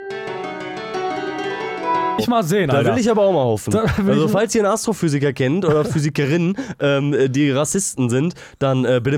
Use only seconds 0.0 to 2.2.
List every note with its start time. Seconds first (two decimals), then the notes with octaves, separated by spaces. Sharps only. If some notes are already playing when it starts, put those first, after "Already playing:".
Already playing: G4
0.10 A3
0.27 F#3
0.44 D#4
0.60 F#3
0.77 A3
0.94 F#3 F#4
1.10 D#4
1.16 G4
1.27 F#3
1.38 G4
1.44 A3
1.50 B4
1.60 F#3 A4
1.77 E4
1.83 B4
1.94 F#3